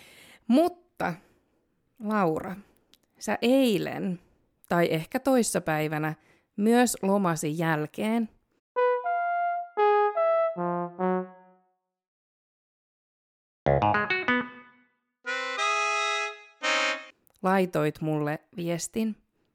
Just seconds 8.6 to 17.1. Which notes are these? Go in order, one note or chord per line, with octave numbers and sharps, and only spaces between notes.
B4
F5
G#4
E5
F3
F#3
C#2
G#2
G#3
F#4
B3
C4 B4
G#4 E5 D#6
C4 C#4 D#4